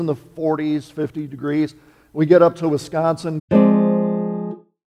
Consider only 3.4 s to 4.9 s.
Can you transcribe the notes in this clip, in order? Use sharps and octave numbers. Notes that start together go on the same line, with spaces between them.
F3 G#3 C4 D5